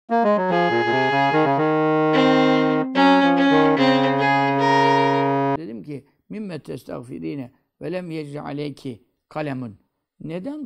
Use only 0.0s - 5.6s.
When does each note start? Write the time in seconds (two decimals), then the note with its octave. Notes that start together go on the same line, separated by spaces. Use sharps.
0.10 A#3
0.24 G#3
0.37 F#3
0.50 F3 G#4
0.70 A#2
0.85 A#2
0.90 C3
1.11 C#3
1.32 D#3
1.45 C#3
1.57 D#3
2.13 C4
2.95 F#3 C#4
3.23 F3
3.37 C#4
3.51 D#3
3.77 C#3 C4
4.19 G#4
4.59 A#4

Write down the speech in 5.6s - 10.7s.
dedim ki mimmet testağfirine ve lem yecri aleyki kalemun. Neden